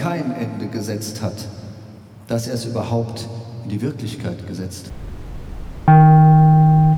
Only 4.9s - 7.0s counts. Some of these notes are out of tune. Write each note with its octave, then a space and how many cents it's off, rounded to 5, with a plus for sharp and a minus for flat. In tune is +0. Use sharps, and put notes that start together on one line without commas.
D#3 +0 G5 +0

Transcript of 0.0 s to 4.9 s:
kein Ende gesetzt hat, dass er es überhaupt in die Wirklichkeit gesetzt